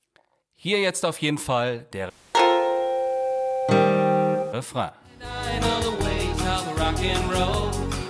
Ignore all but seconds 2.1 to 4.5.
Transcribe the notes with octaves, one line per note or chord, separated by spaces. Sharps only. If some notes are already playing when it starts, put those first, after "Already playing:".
F4 A4 A#4 C5 G5
D#3 G3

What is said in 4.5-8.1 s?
Refrain.